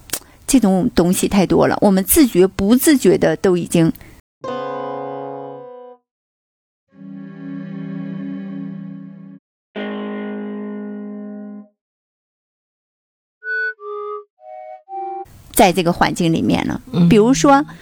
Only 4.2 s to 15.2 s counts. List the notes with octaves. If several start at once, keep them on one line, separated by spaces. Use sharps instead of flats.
C#3 B3 C5
E3 G3 C#4
G#3 C4
A4 F#6
G#4 D6
D#5 F#5
F4 F#4 G5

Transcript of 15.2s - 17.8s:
在这个环境里面呢，比如说，